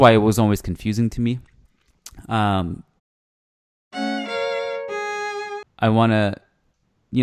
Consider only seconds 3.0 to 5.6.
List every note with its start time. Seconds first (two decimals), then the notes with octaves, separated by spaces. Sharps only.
3.93 A3 C#4 F#5
4.28 A#4 C#5 F5
4.90 G#4 G#5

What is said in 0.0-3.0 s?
why it was always confusing to me. Um,